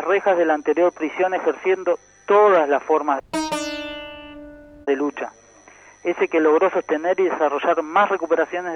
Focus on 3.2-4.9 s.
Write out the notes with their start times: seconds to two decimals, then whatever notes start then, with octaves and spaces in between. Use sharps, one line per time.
3.33 D#4
3.52 D4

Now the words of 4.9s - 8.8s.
de lucha. Ese que logró sostener y desarrollar más recuperaciones